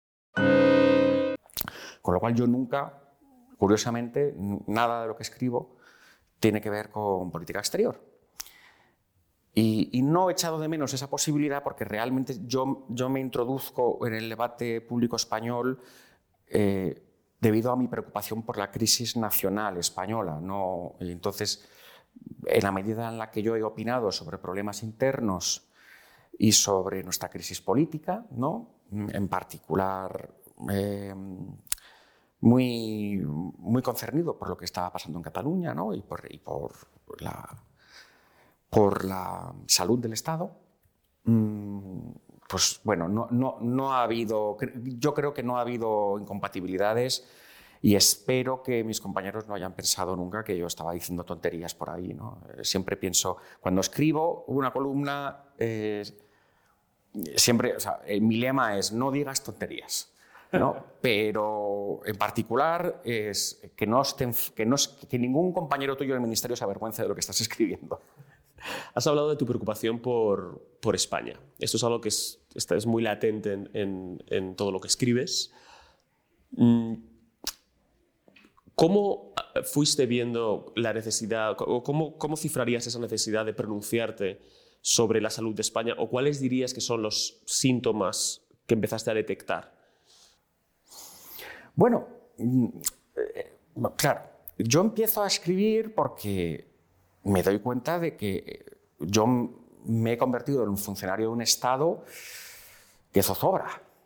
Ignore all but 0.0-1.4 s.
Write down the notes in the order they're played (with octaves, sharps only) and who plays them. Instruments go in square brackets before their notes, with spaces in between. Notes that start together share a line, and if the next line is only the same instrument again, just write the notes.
[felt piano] G2 C#3 F#6 [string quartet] D#4 B4 C5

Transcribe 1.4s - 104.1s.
Con lo cual yo nunca Curiosamente, nada de lo que escribo tiene que ver con política exterior. Y, no he echado de menos esa posibilidad porque realmente yo, yo me introduzco en el debate público español eh, debido a mi preocupación por la crisis nacional española. ¿no? Y entonces, en la medida en la que yo he opinado sobre problemas internos y sobre nuestra crisis política, ¿no? en particular eh, muy, muy concernido por lo que estaba pasando en Cataluña ¿no? y, por, y por, la, por la salud del Estado. Mm, pues bueno, no, no, no, ha habido, yo creo que no ha habido incompatibilidades y espero que mis compañeros no hayan pensado nunca que yo estaba diciendo tonterías por ahí. ¿no? Eh, siempre pienso, cuando escribo una columna, eh, siempre, o sea, mi lema es no digas tonterías. ¿No? Pero en particular es que, no que ningún compañero tuyo del ministerio se avergüence de lo que estás escribiendo. Has hablado de tu preocupación por, por España. Esto es algo que es, es muy latente en, en, todo lo que escribes. Mm, ¿Cómo fuiste viendo la necesidad, o cómo, cómo cifrarías esa necesidad de pronunciarte sobre la salud de España? ¿O cuáles dirías que son los síntomas que empezaste a detectar bueno, mm, eh, claro, yo empiezo a escribir porque me doy cuenta de que yo me he convertido en un funcionario de un Estado que zozobra.